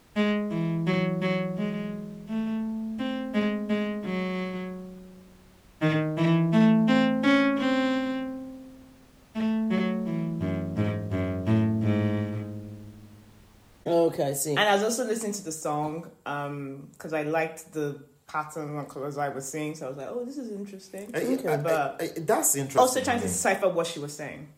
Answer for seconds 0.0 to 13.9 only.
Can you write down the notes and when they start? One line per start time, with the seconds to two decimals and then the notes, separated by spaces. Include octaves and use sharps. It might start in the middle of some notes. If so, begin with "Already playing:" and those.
0.16 G#3
0.51 E3
0.87 F#3
1.22 F#3
1.57 G#3
2.29 A3
2.99 C4
3.34 G#3
3.70 G#3
4.05 F#3
5.82 D#3
6.17 E3
6.53 A3
6.88 C4
7.23 C#4
7.58 C4
9.35 A3
9.71 F#3
10.06 E3
10.41 F#2
10.77 G#2
11.12 F#2
11.47 A2
11.83 G#2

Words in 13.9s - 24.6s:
Oh, okay, I see. And I was also listening to the song um, because I liked the pattern on as I was saying. So I was like, oh, this is interesting. I- I- But I- I- that's interesting. also trying to decipher what she was saying.